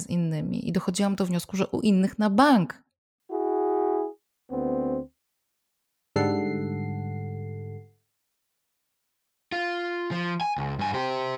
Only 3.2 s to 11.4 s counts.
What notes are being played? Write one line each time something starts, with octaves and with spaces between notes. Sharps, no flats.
E4 F#4 G#4
D2 B3 C4
G#2 D3 G3 A4 F#5 C7
F4
F3
G#5
C#2
G2 G#5
G4 C5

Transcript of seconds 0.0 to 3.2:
z innymi i dochodziłam do wniosku, że u innych na bank